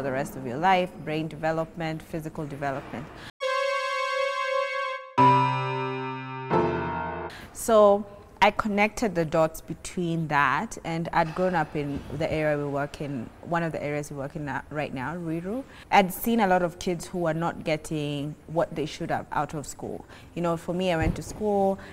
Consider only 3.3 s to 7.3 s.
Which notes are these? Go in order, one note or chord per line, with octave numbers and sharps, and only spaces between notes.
C5 C#5 C#6
C3 D5 B5
A#1 E2 A4